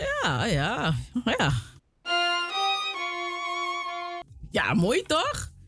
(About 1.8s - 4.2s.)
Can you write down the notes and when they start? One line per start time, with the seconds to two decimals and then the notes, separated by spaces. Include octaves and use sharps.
2.07 F4 F6
2.52 G4 D#6
2.97 F4 C#6
3.42 F4
3.86 F4